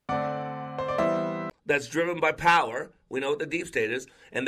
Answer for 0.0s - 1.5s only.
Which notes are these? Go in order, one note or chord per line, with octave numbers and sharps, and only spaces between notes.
D3 A3 C4 D5 F#5
C5
D5
E3 G3 B3 C5 E5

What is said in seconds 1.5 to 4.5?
that's driven by power we know what the deep state is, and